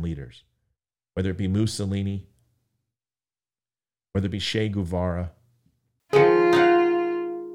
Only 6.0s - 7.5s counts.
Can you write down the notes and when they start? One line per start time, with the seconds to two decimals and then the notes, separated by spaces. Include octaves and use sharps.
6.13 D#3 F3 G#3 F4 G#4 C#7
6.53 D#4 F5 F#5